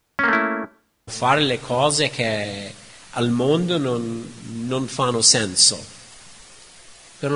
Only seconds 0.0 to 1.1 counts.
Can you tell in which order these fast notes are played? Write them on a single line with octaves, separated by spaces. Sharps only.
C#4 A#3 A3 E4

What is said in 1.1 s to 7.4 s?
fare le cose che al mondo non, non fanno senso, però